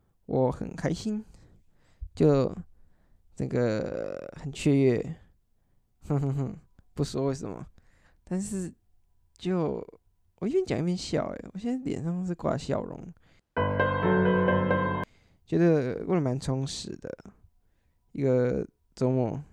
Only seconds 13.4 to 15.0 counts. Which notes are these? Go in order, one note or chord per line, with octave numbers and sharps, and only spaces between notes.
G1 B4
C5
F#2 F#3 A4
B4
G1 C5
C5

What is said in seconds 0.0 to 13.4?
我很开心，就。这个很雀跃，哼哼哼，不说为什么，但是就我一边讲一边笑，诶，我现在脸上是挂笑容，